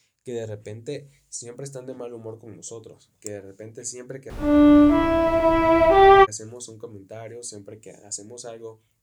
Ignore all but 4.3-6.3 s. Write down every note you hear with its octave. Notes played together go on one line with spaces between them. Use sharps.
D4
E4
E4
G4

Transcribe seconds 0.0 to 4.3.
que de repente siempre están de mal humor con nosotros, que de repente siempre que